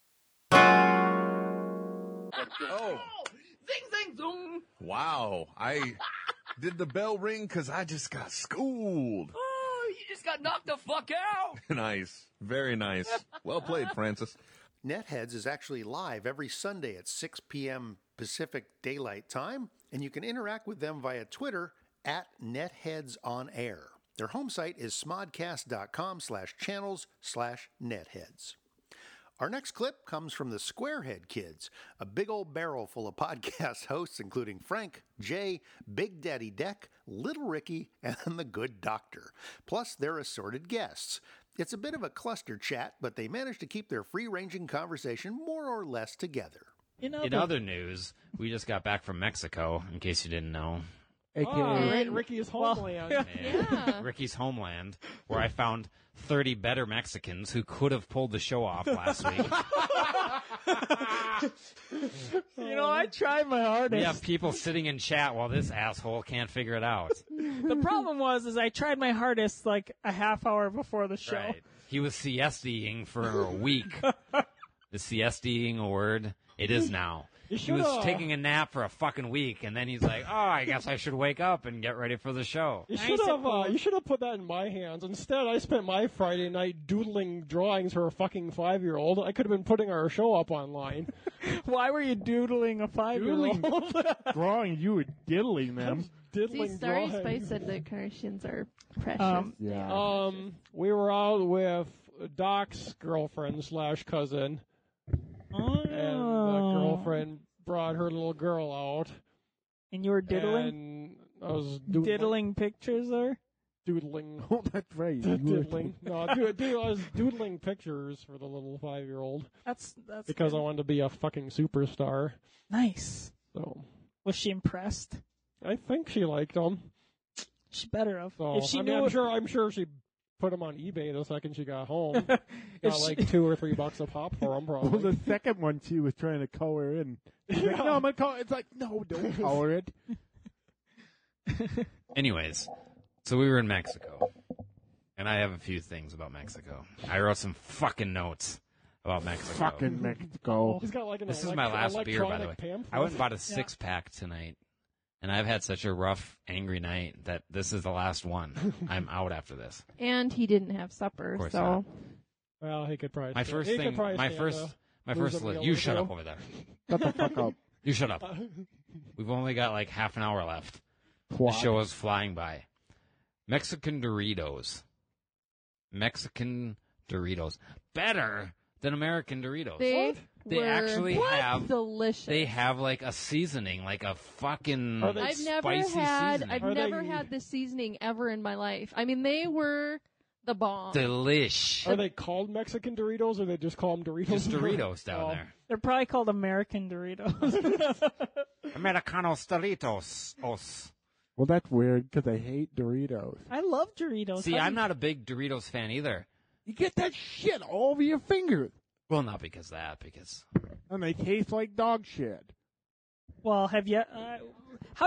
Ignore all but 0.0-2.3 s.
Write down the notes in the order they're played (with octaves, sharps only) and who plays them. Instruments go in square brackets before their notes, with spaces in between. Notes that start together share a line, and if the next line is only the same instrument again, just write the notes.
[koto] F#3 G#3 A#3 C#4 F4 F#4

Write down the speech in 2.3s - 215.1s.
that appeal to you. Oh, Zing, zing, zoom. wow! I did the bell ring because I just got schooled. Oh, you just got knocked the fuck out. nice, very nice. Well played, Francis. Netheads is actually live every Sunday at 6 p.m. Pacific Daylight Time, and you can interact with them via Twitter at Netheads on Air. Their home site is smodcast.com slash channels slash netheads. Our next clip comes from the Squarehead Kids, a big old barrel full of podcast hosts, including Frank, Jay, Big Daddy Deck, Little Ricky, and the Good Doctor, plus their assorted guests. It's a bit of a cluster chat, but they managed to keep their free ranging conversation more or less together. In other news, we just got back from Mexico, in case you didn't know. Oh, Ri- Ricky's homeland. Yeah. Ricky's homeland, where I found 30 better Mexicans who could have pulled the show off last week. you know, I tried my hardest. we have people sitting in chat while this asshole can't figure it out. the problem was, is I tried my hardest like a half hour before the show. Right. He was siestaing for a week. Is siestaing a word? It is now. You He was taking a nap for a fucking week, and then he's like, "Oh, I guess I should wake up and get ready for the show." You should have. Uh, you should have put that in my hands. Instead, I spent my Friday night doodling drawings for a fucking five-year-old. I could have been putting our show up online. Why were you doodling a five-year-old? Drawing you were diddling them. diddling See, Starry drawings. Spice said the Kardashians are precious. Um, Uh, um, we were out with Doc's girlfriend slash cousin, and the oh. girlfriend brought her little girl out. And you were diddling? And I was doodling, Diddling pictures there? doodling. Oh, that's right. You were diddling. No, do, do, I was doodling pictures for the little five-year-old That's that's because good. I wanted to be a fucking superstar. nice. So Was she impressed? I think she liked them. She better have. So if she I knew, mean, I'm sure. I'm sure she put them on eBay the second she got home. got like she- two or three bucks a pop for them, Well, the second one she was trying to color in. She's like, no, I'm gonna color. It's like, no, don't color it. Anyways, so we were in Mexico, and I have a few things about Mexico. I wrote some fucking notes about Mexico. Fucking Mexico. He's got like an This is my last beer, by the way. electronic pamphlet. I went and bought a Yeah. six pack tonight, and I've had such a rough, angry night that this is the last one. I'm out after this. and he didn't have supper, Of course so not. Well, he could probably. My stand- first he could thing, probably my stand first, my lose first a list. meal You or shut two. up over there. Shut the fuck up. You shut up. We've only got like half an hour left. What? The show is flying by. Mexican Doritos. Mexican Doritos. Better than American Doritos. They They were actually what? have delicious. They have like a seasoning, like a fucking I've never spicy had. seasoning. I've never had this seasoning ever in my life. I mean, they were the bomb. Delish. Are they called Mexican Doritos, or they just call them Doritos? Just Doritos down Oh. there. They're probably called American Doritos. Americanos Doritos. Os. Well, that's weird because I hate Doritos. I love Doritos. See, How I'm you- not a big Doritos fan either. You get that shit all over your fingers, Well, not because of that, because and they taste like dog shit. Well, have you? Uh, how